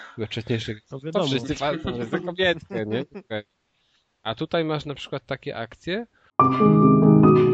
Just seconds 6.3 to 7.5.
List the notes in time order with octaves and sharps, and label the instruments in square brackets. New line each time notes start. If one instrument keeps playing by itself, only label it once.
[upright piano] C3 D6
D#3 G#3
C3
D#3 G#3
B2 D#6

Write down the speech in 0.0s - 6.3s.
we wcześniejszych No to wszyscy walczą że za kobietkę, nie? A tutaj masz na przykład takie akcje,